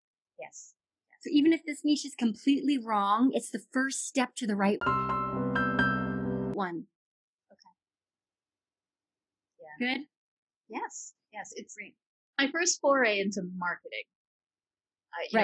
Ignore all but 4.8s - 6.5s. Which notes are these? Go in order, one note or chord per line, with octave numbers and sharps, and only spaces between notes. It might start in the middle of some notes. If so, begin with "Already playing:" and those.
F6
C2 C6 E6
C6 E6
C3 G3 B3
E6 G6
C2 E6 G6
C3 G3 B3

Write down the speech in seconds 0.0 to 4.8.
Yes. So even if this niche is completely wrong, it's the first step to the right